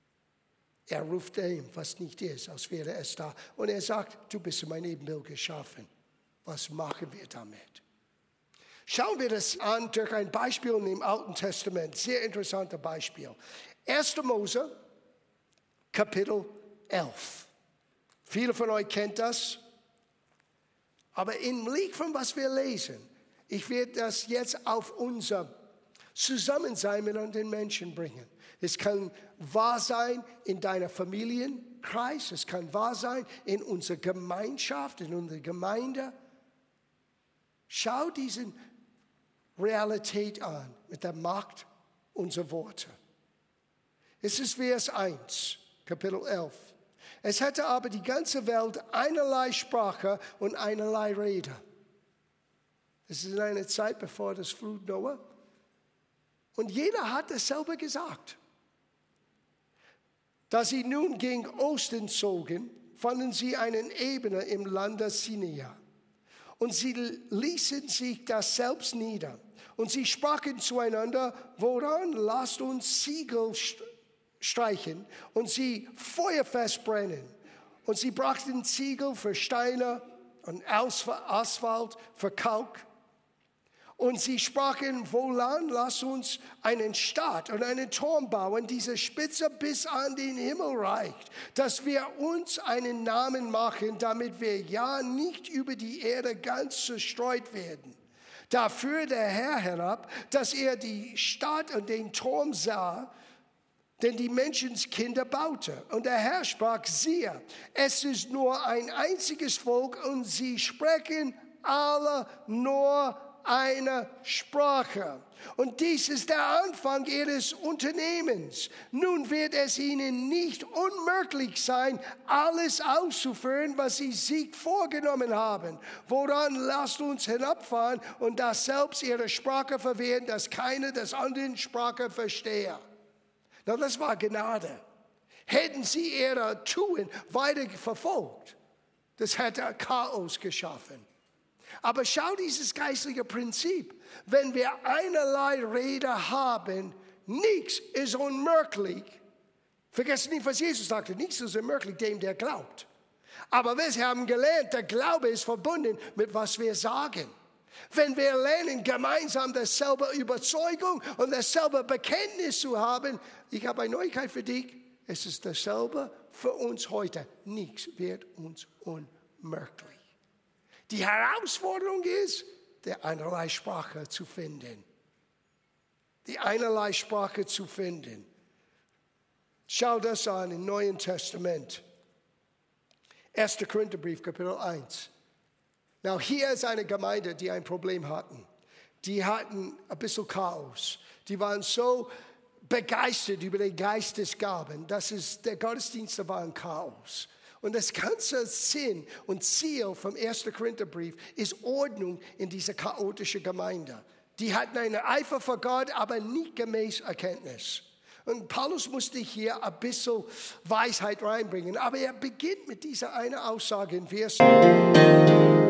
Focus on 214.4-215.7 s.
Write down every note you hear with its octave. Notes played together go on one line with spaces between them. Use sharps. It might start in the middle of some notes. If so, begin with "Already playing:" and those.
Already playing: C3 D#3 G#3 A#3 C4 G#4 A#4 C5
F3
D#3 D#4 D#5
G#3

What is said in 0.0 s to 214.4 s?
Er ruft dem, was nicht ist, als wäre es da. Und er sagt, du bist in mein Ebenbild geschaffen. Was machen wir damit? Schauen wir das an durch ein Beispiel im Alten Testament. Sehr interessantes Beispiel. 1. Mose, Kapitel 11. Viele von euch kennt das. Aber im Licht von was wir lesen, ich werde das jetzt auf unser Zusammensein mit anderen Menschen bringen. Es kann wahr sein in deiner Familienkreis, es kann wahr sein in unserer Gemeinschaft, in unserer Gemeinde. Schau diesen Realität an mit der Macht unserer Worte. Es ist Vers 1, Kapitel 11. Es hätte aber die ganze Welt einerlei Sprache und einerlei Rede. Es ist in einer Zeit bevor das Flut Noah. Und jeder hat dasselbe gesagt. Da sie nun gegen Osten zogen, fanden sie einen Ebene im Lande Sinai. Und sie ließen sich das selbst nieder. Und sie sprachen zueinander, woran lasst uns Siegel streichen und sie feuerfest brennen. Und sie brachten Ziegel für Steine und Asphalt für Kalk. Und sie sprachen, wohlan, lass uns einen Staat und einen Turm bauen, diese Spitze bis an den Himmel reicht, dass wir uns einen Namen machen, damit wir ja nicht über die Erde ganz zerstreut werden. Da führte der Herr herab, dass er die Stadt und den Turm sah denn die Menschenskinder baute. Und der Herr sprach, siehe, es ist nur ein einziges Volk und sie sprechen alle nur eine Sprache. Und dies ist der Anfang ihres Unternehmens. Nun wird es ihnen nicht unmöglich sein, alles auszuführen, was sie sich vorgenommen haben. Woran lasst uns hinabfahren und das selbst ihre Sprache verwehren, dass keine des anderen Sprache verstehe. Na, das war Gnade. Hätten sie ihre Tun weiter verfolgt, das hätte Chaos geschaffen. Aber schau dieses geistliche Prinzip. Wenn wir einerlei Rede haben, nichts ist unmöglich. Vergesst nicht, was Jesus sagte. Nichts ist unmöglich dem, der glaubt. Aber wir haben gelernt, der Glaube ist verbunden mit was wir sagen. Wenn wir lernen, gemeinsam dasselbe Überzeugung und dasselbe Bekenntnis zu haben, ich habe eine Neuigkeit für dich, es ist dasselbe für uns heute. Nichts wird uns unmöglich. Die Herausforderung ist, der einerlei Sprache zu finden. Die einerlei Sprache zu finden. Schau das an im Neuen Testament. 1. Korintherbrief, Kapitel 1. Now, hier ist eine Gemeinde, die ein Problem hatten. Die hatten ein bisschen Chaos. Die waren so begeistert über die Geistesgaben, dass es, der Gottesdienst war ein Chaos. Und das ganze Sinn und Ziel vom 1. Korintherbrief ist Ordnung in dieser chaotischen Gemeinde. Die hatten eine Eifer vor Gott, aber nicht gemäß Erkenntnis. Und Paulus musste hier ein bisschen Weisheit reinbringen. Aber er beginnt mit dieser einen Aussage in Vers